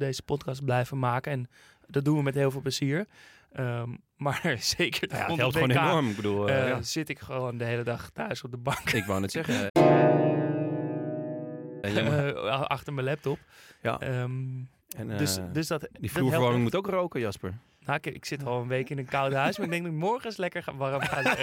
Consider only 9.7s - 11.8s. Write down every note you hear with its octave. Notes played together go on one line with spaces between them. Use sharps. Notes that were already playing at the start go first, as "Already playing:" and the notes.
B2 D3 D#3 F3